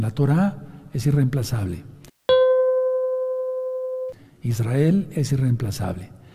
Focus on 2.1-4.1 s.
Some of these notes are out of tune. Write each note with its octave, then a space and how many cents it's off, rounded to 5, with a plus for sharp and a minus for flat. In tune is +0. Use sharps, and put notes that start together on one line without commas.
C5 -30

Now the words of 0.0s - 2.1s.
La Torah es irreemplazable.